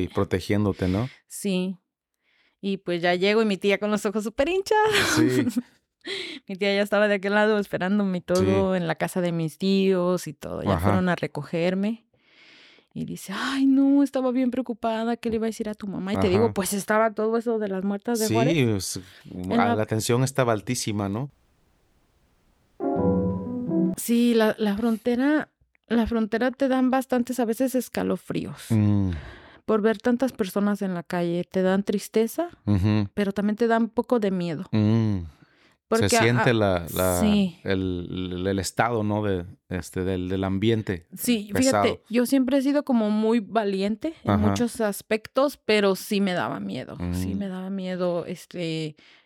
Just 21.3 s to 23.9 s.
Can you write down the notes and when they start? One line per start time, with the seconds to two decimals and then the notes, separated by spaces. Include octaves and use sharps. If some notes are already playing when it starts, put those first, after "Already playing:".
22.80 C#4 D#4 F4 G4
22.96 F2 G#2 F#3 G#3 B4
23.46 B3
23.67 E3 F#3 E4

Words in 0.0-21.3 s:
y protegiéndote, ¿no? Sí. Y pues ya llego y mi tía con los ojos súper hinchados. Sí. mi tía ya estaba de aquel lado esperándome todo en la casa de mis tíos y todo. Ya Ajá. fueron a recogerme. Y dice, ay, no, estaba bien preocupada, ¿qué le iba a decir a tu mamá? Y te digo, pues estaba todo eso de las muertas de Sí, Juárez. es- la- la tensión estaba altísima, ¿no?